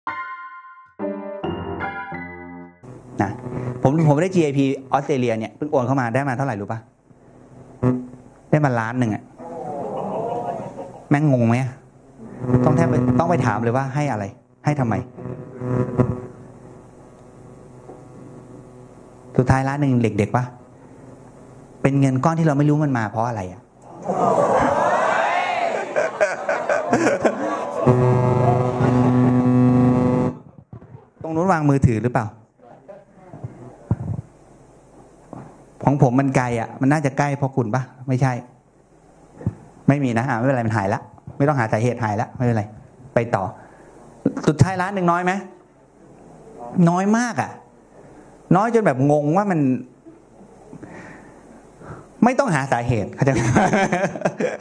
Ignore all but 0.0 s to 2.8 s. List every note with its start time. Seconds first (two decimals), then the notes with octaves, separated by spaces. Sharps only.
0.07 C6 F6 F#6 A6 A#6 C7
0.99 G3 G#3 D4
1.43 F1 G2 E3 F4 F7
1.80 G5 B5 F6 F#6 G#6 C7
2.12 F2 B6